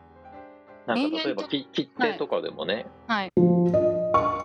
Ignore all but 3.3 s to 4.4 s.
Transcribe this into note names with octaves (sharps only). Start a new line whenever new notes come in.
F3
D#5
C#6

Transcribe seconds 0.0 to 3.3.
なんか例えばき切手とかでもね、はい。